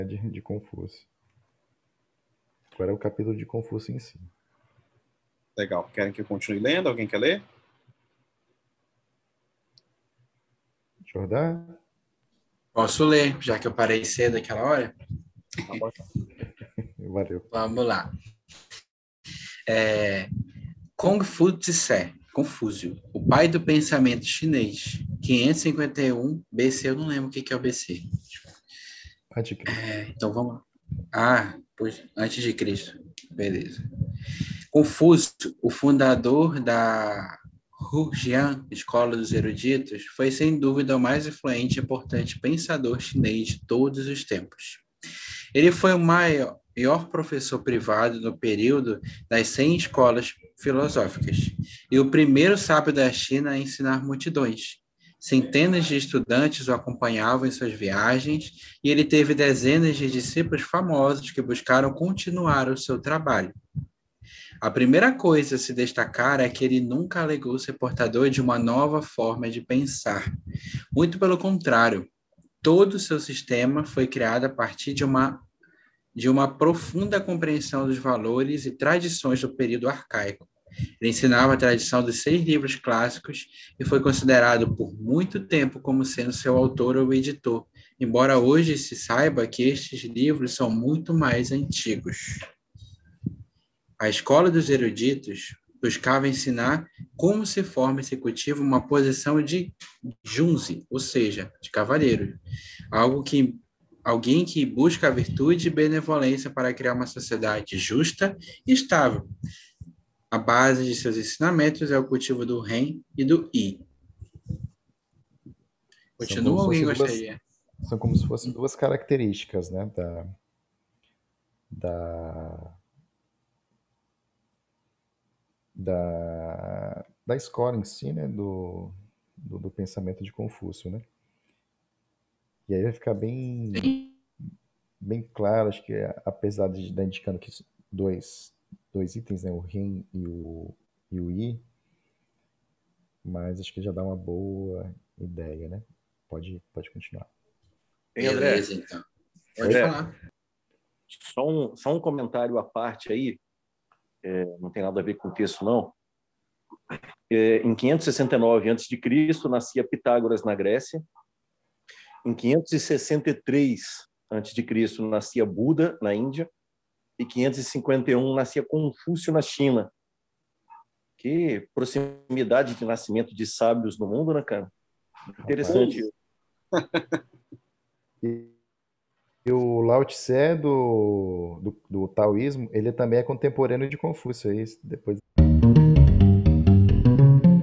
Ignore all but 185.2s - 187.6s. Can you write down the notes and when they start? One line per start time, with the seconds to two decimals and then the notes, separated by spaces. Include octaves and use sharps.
185.38 D#2
185.63 A#2
185.76 D#3
185.96 C#2
186.07 F#1
186.20 G2
186.46 D#2
186.67 G2
186.89 E1
187.05 B2
187.19 C#3
187.44 F3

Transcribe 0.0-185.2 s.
de, de Confúcio. Agora é o capítulo de Confúcio em si. Legal. Querem que eu continue lendo? Alguém quer ler? Jordão? Posso ler, já que eu parei cedo aquela hora? Tá Valeu. Vamos lá. É, Kung Fu Tse, Confúcio, o pai do pensamento chinês, 551 BC, eu não lembro o que é o BC. É, então vamos lá. Ah, pois, antes de Cristo. Beleza. Confúcio, o fundador da Hujian, Escola dos Eruditos, foi sem dúvida o mais influente e importante pensador chinês de todos os tempos. Ele foi o maior, maior professor privado no período das 100 escolas filosóficas e o primeiro sábio da China a ensinar multidões. Centenas de estudantes o acompanhavam em suas viagens e ele teve dezenas de discípulos famosos que buscaram continuar o seu trabalho. A primeira coisa a se destacar é que ele nunca alegou ser portador de uma nova forma de pensar. Muito pelo contrário, todo o seu sistema foi criado a partir de uma, de uma profunda compreensão dos valores e tradições do período arcaico. Ele ensinava a tradição dos seis livros clássicos e foi considerado por muito tempo como sendo seu autor ou editor, embora hoje se saiba que estes livros são muito mais antigos. A escola dos eruditos buscava ensinar como se forma executivo uma posição de junzi, ou seja, de cavaleiro, algo que alguém que busca a virtude e benevolência para criar uma sociedade justa e estável. A base de seus ensinamentos é o cultivo do REM e do I. Continua alguém gostaria? Duas, são como se fossem duas características, né, da, da da, da escola em si, né, do, do, do, pensamento de Confúcio, né? E aí vai ficar bem, bem claro, acho que apesar de estar indicando que dois, dois itens, né, o RIM e o, e o I, mas acho que já dá uma boa ideia, né? Pode, pode continuar. Beleza, então. Pode André, falar. Só um, só um comentário à parte aí é, não tem nada a ver com o texto, não. É, em 569 a.C., nascia Pitágoras na Grécia. Em 563 a.C., nascia Buda na Índia. E 551 nascia Confúcio na China. Que proximidade de nascimento de sábios no mundo, né, cara? Interessante. E o Lao Tse do, do, do, taoísmo, ele também é contemporâneo de Confúcio. Aí, depois,